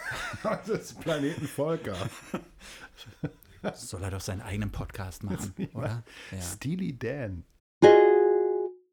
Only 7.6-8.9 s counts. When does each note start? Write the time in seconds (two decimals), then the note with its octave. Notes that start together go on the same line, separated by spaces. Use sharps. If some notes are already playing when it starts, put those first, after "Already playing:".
7.82 F4 F#4 G#4 D#5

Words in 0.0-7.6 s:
Das Planeten Volker. Soll er doch seinen eigenen Podcast machen, oder? Ja. Steely Dan.